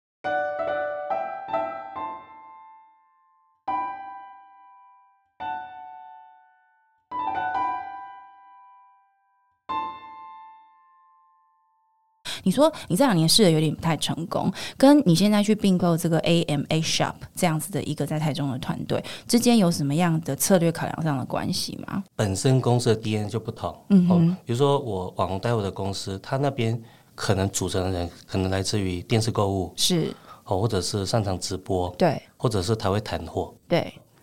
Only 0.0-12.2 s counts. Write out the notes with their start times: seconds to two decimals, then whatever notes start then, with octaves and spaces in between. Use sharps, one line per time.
0.24 D5 F#5
0.59 E5
0.67 D5 F#5
1.10 E5 G5
1.48 A5
1.53 E5 G5
1.96 A5 C6
3.68 G5 B5
5.40 F#5 A5
7.11 B5
7.19 A5
7.27 G5
7.34 F#5 A5
7.54 G5 B5
9.69 A5 C6